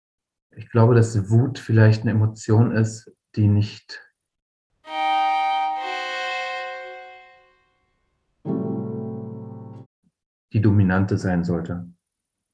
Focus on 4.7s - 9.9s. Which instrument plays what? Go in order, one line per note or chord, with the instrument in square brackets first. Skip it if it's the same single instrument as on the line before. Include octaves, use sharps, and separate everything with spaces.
[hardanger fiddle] D#4 G5
F#4 C5
[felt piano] A2 C3 E3 F#3 G3 A3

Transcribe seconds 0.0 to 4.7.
ich glaube, dass Wut vielleicht eine Emotion ist, die nicht